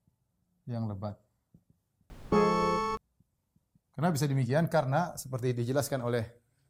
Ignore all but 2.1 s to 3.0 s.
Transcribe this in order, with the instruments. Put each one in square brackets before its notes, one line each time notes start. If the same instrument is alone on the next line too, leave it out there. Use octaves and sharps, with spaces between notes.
[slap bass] F3 [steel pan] G#3 G#4 [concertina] A4 C#6